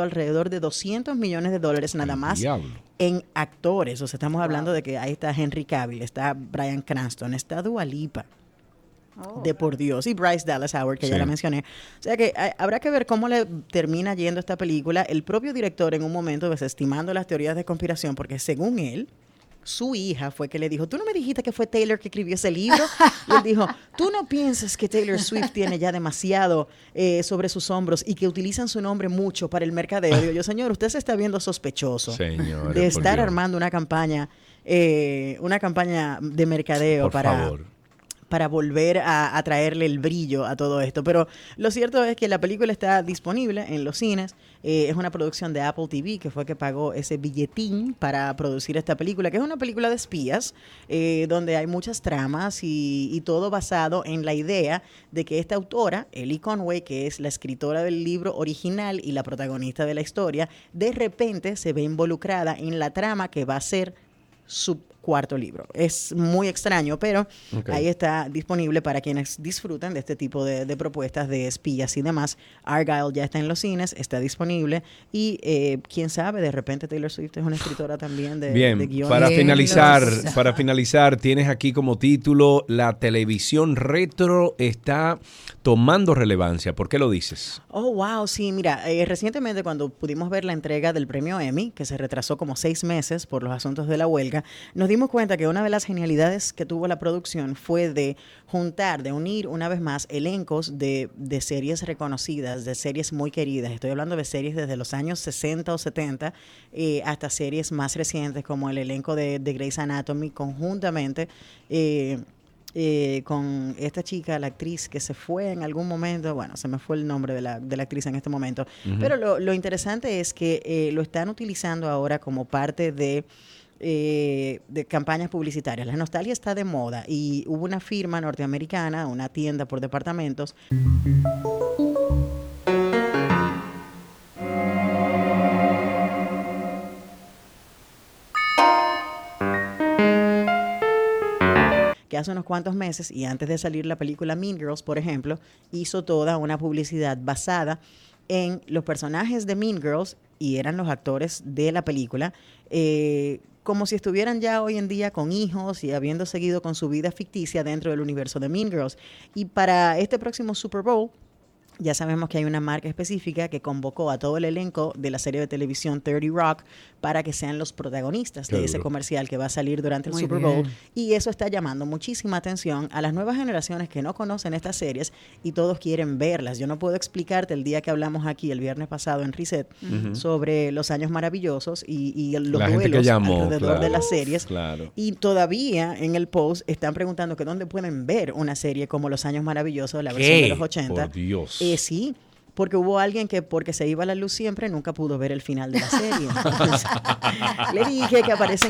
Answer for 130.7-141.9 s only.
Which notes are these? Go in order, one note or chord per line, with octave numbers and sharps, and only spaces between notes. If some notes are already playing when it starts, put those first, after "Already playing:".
C3
E2
C#3
E5
A4
B4
D4
C#5
C#2
F#3
A#3
C#3
F2
G2 F#3 C#4 C5 D#5 F5
D#6 A6 C#7
D#4 F4
G2
A#6
D#4
G#3
F5
A4
G#4
F#2
D2
D5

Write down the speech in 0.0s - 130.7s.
alrededor de 200 millones de dólares nada más Diablo. en actores. O sea, estamos hablando de que ahí está Henry Cavill, está Brian Cranston, está Dua Lipa. De por Dios. Y Bryce Dallas Howard, que ya la mencioné. O sea que eh, habrá que ver cómo le termina yendo esta película. El propio director en un momento desestimando las teorías de conspiración, porque según él, su hija fue que le dijo, tú no me dijiste que fue Taylor que escribió ese libro. Y él dijo, tú no piensas que Taylor Swift tiene ya demasiado eh, sobre sus hombros y que utilizan su nombre mucho para el mercadeo. Digo yo, señor, usted se está viendo sospechoso Señores, de estar armando una campaña, eh, una campaña de mercadeo Por para favor. Para volver a, traerle el brillo a todo esto. Pero lo cierto es que la película está disponible en los cines. Eh, es una producción de Apple TV, que fue que pagó ese billetín para producir esta película, que es una película de espías, eh, donde hay muchas tramas y, y todo basado en la idea de que esta autora, Ellie Conway, que es la escritora del libro original y la protagonista de la historia, de repente se ve involucrada en la trama que va a ser su cuarto libro. Es muy extraño, pero Ok. ahí está disponible para quienes disfrutan de este tipo de, de propuestas de espías y demás. Argyle ya está en los cines, está disponible y eh, quién sabe, de repente Taylor Swift es una escritora también de, Bien, de guiones. para finalizar, para finalizar, tienes aquí como título La televisión retro está tomando relevancia. ¿Por qué lo dices? Oh, wow, sí, mira, eh, recientemente cuando pudimos ver la entrega del premio Emmy, que se retrasó como seis meses por los asuntos de la huelga, nos dimos cuenta que una de las genialidades que tuvo la producción fue de juntar, de unir una vez más elencos de, de series reconocidas, de series muy queridas. Estoy hablando de series desde los años 60 o 70 eh, hasta series más recientes como el elenco de, de Grey's Anatomy conjuntamente. eh, eh, con esta chica, la actriz que se fue en algún momento, bueno, se me fue el nombre de la, de la actriz en este momento, pero lo, lo interesante es que eh, lo están utilizando ahora como parte de, eh, de campañas publicitarias. La nostalgia está de moda y hubo una firma norteamericana, una tienda por departamentos,